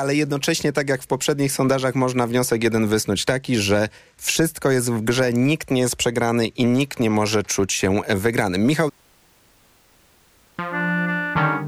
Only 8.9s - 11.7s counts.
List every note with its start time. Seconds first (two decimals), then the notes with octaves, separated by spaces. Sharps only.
10.59 F3
10.73 D4
11.07 D4
11.35 D3 D#3 G3 C#4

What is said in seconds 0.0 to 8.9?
ale jednocześnie, tak jak w poprzednich sondażach, można wniosek jeden wysnuć taki, że wszystko jest w grze, nikt nie jest przegrany i nikt nie może czuć się wygranym. Michał